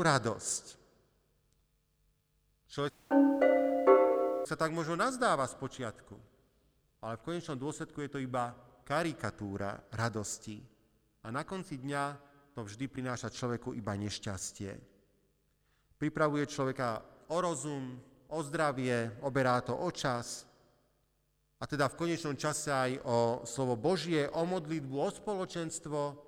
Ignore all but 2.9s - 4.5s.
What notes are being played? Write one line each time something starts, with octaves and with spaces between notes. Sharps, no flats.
C#4 D#4 C#5
C5 D5 F5
D#4 G4 A#4 C5 D5 F5